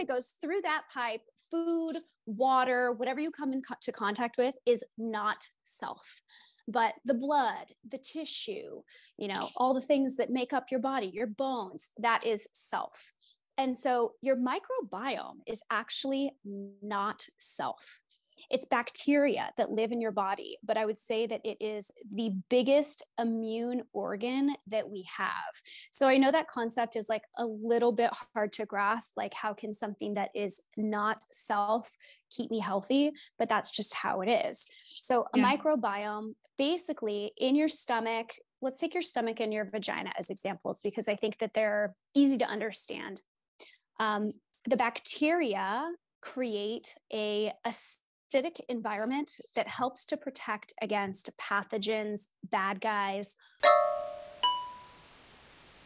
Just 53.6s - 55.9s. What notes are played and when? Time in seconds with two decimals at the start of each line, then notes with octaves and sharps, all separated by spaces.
53.63 D5 D#5 F5 C#6 D#6 E6
54.43 B5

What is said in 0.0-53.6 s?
that goes through that pipe food water whatever you come into co- contact with is not self but the blood the tissue you know all the things that make up your body your bones that is self and so your microbiome is actually not self it's bacteria that live in your body, but I would say that it is the biggest immune organ that we have. So I know that concept is like a little bit hard to grasp. Like, how can something that is not self keep me healthy? But that's just how it is. So a yeah. microbiome basically in your stomach, let's take your stomach and your vagina as examples because I think that they're easy to understand. Um, the bacteria create a, a acidic environment that helps to protect against pathogens, bad guys,